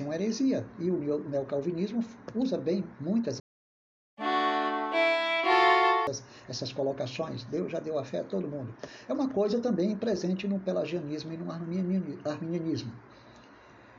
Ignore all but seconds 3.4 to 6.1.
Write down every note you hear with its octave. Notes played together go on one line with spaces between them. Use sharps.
A3 D4 F#4
E4
F4 F#4 A4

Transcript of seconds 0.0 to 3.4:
é uma heresia. E o neocalvinismo usa bem muitas